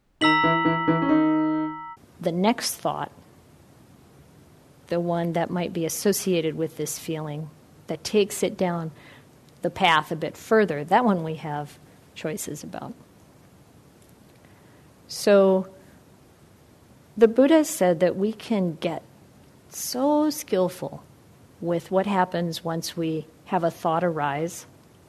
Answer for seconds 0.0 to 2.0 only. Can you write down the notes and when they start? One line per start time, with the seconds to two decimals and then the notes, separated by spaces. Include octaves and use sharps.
0.21 D#3 D#4 A#5 E6 B6 F#7
0.43 E3 E4
0.65 E3 E4
0.88 E3 E4
1.02 C#4
1.09 D#3 D#4